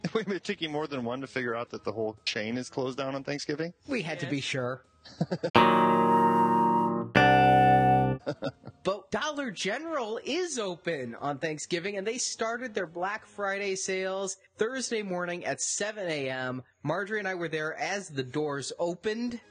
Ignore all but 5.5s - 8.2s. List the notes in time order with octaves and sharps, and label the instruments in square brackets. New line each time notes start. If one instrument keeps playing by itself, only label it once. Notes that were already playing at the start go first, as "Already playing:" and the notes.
[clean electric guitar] A#2 D#3 F#3 [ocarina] A#5
[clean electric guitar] C2 D4 [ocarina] F#5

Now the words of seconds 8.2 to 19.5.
but Dollar General is open on Thanksgiving and they started their Black Friday sales Thursday morning at 7 a.m. Marjorie and I were there as the doors opened.